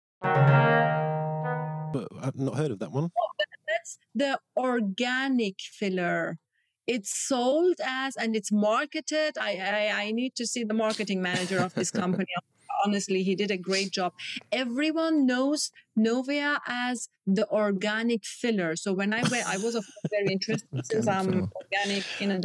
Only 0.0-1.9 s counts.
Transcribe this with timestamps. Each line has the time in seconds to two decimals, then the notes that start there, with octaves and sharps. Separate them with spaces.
0.23 D#3 F#3
0.35 C#3
0.47 D#3
0.53 A#3
1.43 B3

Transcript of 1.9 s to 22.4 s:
I've not heard of that one. Oh, that's the organic filler. It's sold as and it's marketed. I, I I need to see the marketing manager of this company honestly, he did a great job. Everyone knows Neauvia as the organic filler. So when I went, I was of course very interested since I'm organic in and